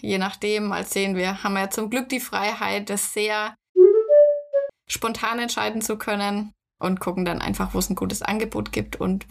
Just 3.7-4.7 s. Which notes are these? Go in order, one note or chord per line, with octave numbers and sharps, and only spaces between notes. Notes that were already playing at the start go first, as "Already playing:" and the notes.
F#4
G#4
A4
D5
C#5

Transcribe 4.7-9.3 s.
spontan entscheiden zu können und gucken dann einfach, wo es ein gutes Angebot gibt und